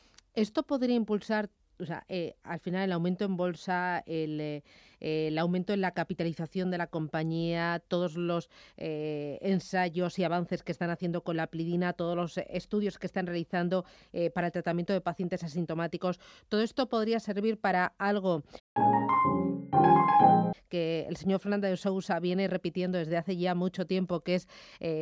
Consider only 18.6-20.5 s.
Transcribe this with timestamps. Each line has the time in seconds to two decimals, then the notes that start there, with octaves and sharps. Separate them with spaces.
18.76 A#2 G#3 C#4 G#5
18.93 A#5
19.09 C6
19.24 F2 C#3 G3 C#4
19.72 F2 D#3 G3 C#4 F4 G5
19.84 G#5
19.96 C6
20.08 G#5
20.19 A#2 F3 G#3 C4 D#4 G5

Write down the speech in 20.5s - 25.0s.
que el señor Fernando de Sousa viene repitiendo desde hace ya mucho tiempo, que es